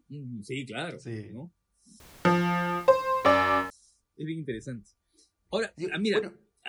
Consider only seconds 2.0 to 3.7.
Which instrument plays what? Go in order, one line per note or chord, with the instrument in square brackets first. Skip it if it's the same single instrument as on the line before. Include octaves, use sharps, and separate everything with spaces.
[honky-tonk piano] F3
C5
F#2 D5